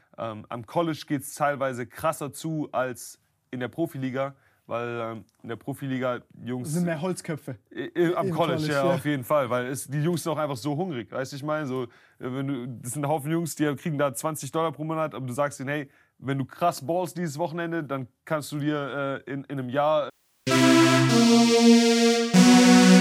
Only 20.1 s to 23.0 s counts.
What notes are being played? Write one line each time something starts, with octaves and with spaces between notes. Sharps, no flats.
C3 E4
A#3
F#3 B3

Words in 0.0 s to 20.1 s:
Ähm, am College geht es teilweise krasser zu als in der Profiliga, weil ähm, in der Profiliga Jungs. sind mehr Holzköpfe. I- Am College, College, ja, ja. auf jeden Fall, weil es, die Jungs sind auch einfach so hungrig, weißt du, ich meine, so, äh, wenn du, das sind ein Haufen Jungs, die kriegen da 20 Dollar pro Monat, aber du sagst ihnen, hey, wenn du krass ballst dieses Wochenende, dann kannst du dir äh, in, in einem Jahr